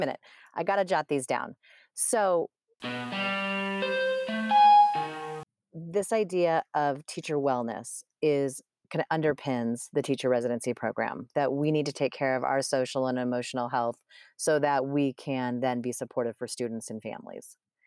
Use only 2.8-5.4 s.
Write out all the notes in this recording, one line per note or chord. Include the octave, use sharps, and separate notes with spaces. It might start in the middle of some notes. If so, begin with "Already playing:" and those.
B2
G3
C5
A3
G#5
D#3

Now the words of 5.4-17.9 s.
this idea of teacher wellness is kind of underpins the teacher residency program that we need to take care of our social and emotional health so that we can then be supportive for students and families.